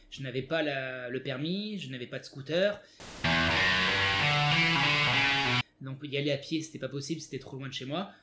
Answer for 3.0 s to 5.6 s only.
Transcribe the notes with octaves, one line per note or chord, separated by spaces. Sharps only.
E2
E2
F#2
G2
D3
E3
C#3
D3
B2
C#3
B2